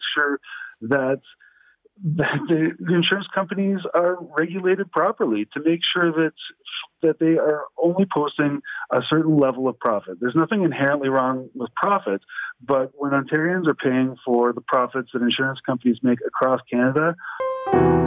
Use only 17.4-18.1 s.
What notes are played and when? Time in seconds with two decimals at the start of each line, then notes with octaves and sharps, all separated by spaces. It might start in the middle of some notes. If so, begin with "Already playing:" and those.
Already playing: C5
17.66 G4
17.72 E2 C3 E3 F#4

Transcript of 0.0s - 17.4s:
sure that the, the insurance companies are regulated properly to make sure that that they are only posting a certain level of profit. There's nothing inherently wrong with profit, but when Ontarians are paying for the profits that insurance companies make across Canada,